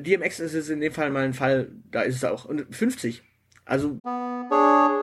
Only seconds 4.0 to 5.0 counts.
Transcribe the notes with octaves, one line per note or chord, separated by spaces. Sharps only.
B3
D4 G#4 C#5